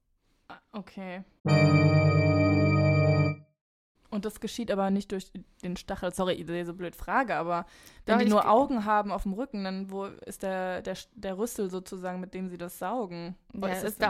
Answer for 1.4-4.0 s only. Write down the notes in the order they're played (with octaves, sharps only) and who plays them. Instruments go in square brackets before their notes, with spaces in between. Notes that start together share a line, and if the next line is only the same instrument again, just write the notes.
[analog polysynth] G2 D3 D#3 D#5 D7